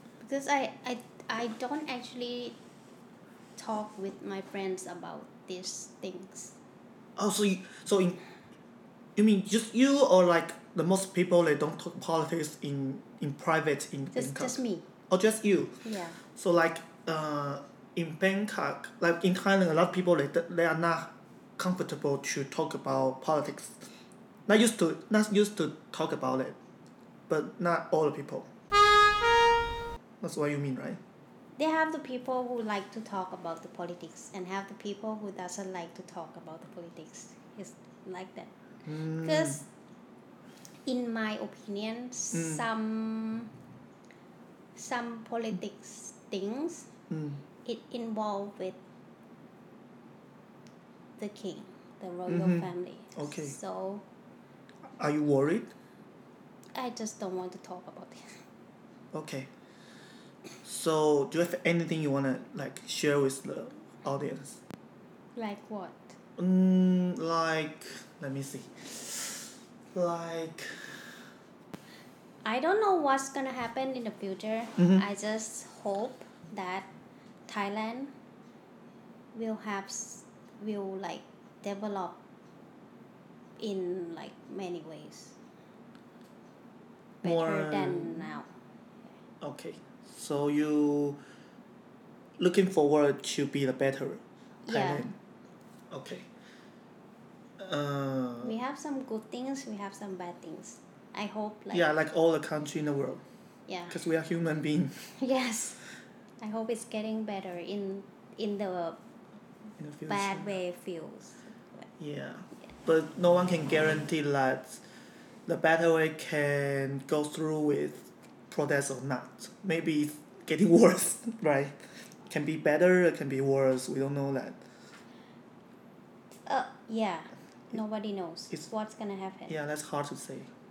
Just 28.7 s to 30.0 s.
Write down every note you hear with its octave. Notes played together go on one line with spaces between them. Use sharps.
G#4
A#4